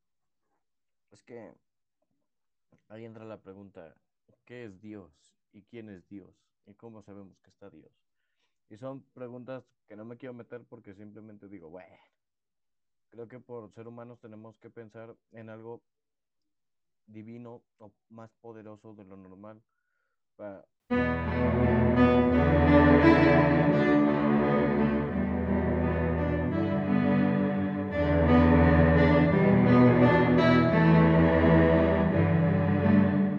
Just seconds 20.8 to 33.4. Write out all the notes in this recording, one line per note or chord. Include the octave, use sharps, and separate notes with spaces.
E2 B2 B3
A3
A3
B3
E2 D3 B3
D4
E4
D2 D3 D4
A3
B3
A3
E2 B2 G3
G3
B3
D4
G2 D3 E4
B3
E2 D3 D4
B3
B3
D4
E2 B2 G3
B3
D4
E4
E2 E3 A3
A3
G3
G2 D3 E3
G3
A3